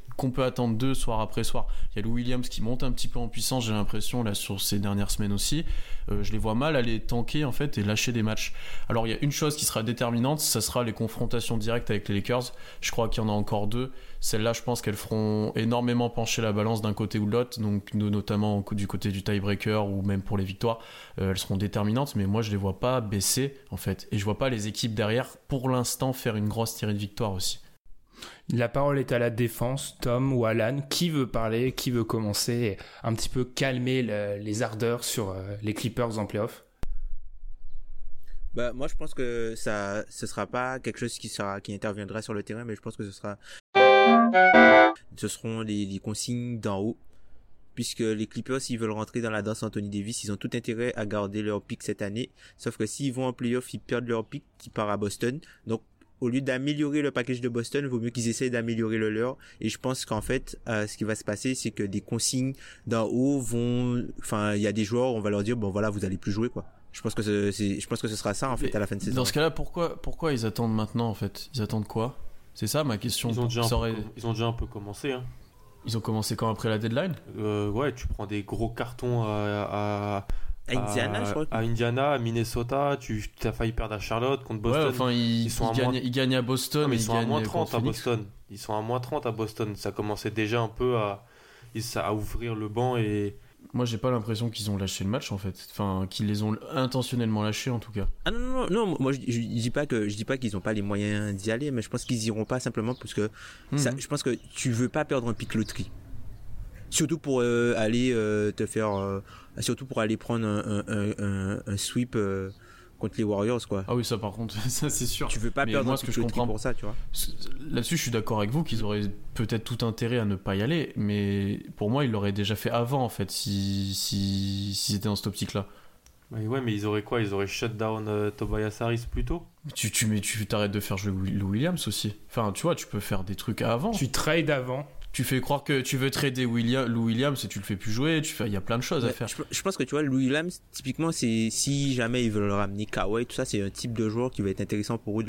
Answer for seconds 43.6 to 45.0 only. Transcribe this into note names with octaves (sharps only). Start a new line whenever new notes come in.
G#3 G4 C5
A#3
F#3 F#5
A#3 E4 G4 C5 E5 F#5
G4 A4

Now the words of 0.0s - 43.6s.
qu'on peut attendre d'eux soir après soir. Il y a Lou Williams qui monte un petit peu en puissance, j'ai l'impression, là, sur ces dernières semaines aussi. Euh, je les vois mal aller tanker, en fait, et lâcher des matchs. Alors, il y a une chose qui sera déterminante, ça sera les confrontations directes avec les Lakers. Je crois qu'il y en a encore deux. Celles-là, je pense qu'elles feront énormément pencher la balance d'un côté ou de l'autre, donc no- notamment du côté du tiebreaker ou même pour les victoires. Euh, elles seront déterminantes, mais moi, je les vois pas baisser, en fait. Et je vois pas les équipes derrière, pour l'instant, faire une grosse série de victoires aussi. La parole est à la défense, Tom ou Alan. Qui veut parler Qui veut commencer Un petit peu calmer le- les ardeurs sur euh, les Clippers en playoff? Bah, moi, je pense que ça, ce sera pas quelque chose qui sera, qui interviendra sur le terrain, mais je pense que ce sera,